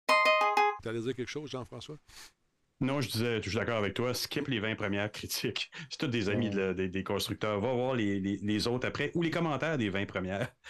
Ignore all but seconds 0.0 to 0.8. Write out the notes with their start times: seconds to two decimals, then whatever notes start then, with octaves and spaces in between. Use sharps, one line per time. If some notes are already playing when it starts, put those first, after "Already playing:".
0.09 D#5 C6
0.25 D#5
0.41 G#4
0.57 G#4